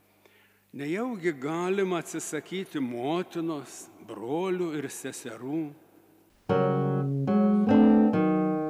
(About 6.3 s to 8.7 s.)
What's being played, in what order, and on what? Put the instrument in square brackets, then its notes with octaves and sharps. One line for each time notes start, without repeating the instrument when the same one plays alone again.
[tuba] C#3 [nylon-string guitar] F#3 G3 A#4
[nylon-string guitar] F#3 [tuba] G#3
[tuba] A3 [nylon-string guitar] B3 C4 D4
[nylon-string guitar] D#3 [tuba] F#3